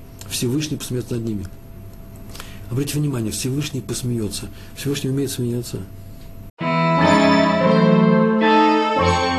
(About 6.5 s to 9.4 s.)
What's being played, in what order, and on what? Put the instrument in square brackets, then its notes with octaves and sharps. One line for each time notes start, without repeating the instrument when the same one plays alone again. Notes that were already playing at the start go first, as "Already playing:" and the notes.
[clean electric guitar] E3 G#3 B3 [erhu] E4
[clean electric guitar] F2 [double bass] G#3 D#4 [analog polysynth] C#4 A6
[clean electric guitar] E3 F#3 [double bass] A3 [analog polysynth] C5
[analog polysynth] D#4 [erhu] A4 [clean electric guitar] E5 G#5 A5
[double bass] F2 [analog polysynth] C4 C#6